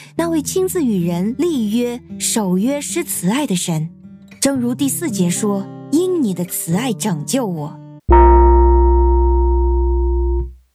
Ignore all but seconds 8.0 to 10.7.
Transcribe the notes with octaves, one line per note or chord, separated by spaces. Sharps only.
B1 F4 A#5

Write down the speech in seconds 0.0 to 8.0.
那位亲自与人立约、守约、施慈爱的神。正如第四节说：“因你的慈爱拯救我。”